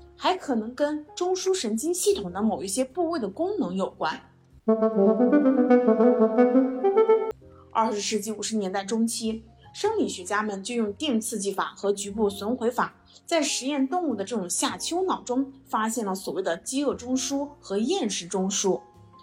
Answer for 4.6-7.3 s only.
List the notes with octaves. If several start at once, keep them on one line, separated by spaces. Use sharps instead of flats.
A3
A3
G3
A3
B3
D4
C4
B3
B3
A3
A3
B3
A3
B3
C4
G4
A4
A4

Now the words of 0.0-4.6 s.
还可能跟中枢神经系统的某一些部位的功能有关。